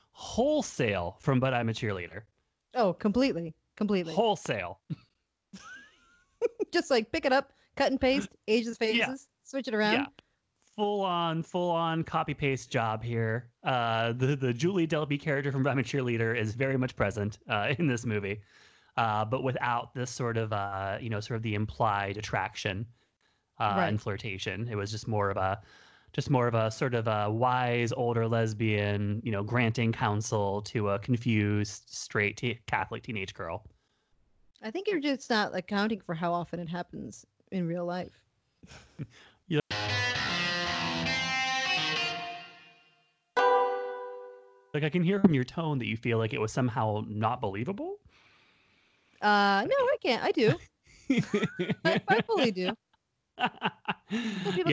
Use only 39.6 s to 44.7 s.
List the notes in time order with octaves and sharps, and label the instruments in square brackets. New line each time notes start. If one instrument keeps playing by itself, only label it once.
[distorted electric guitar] G#2
B3
C#2
F3
E2
C4
F#4
D#3
F4
[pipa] G4 B4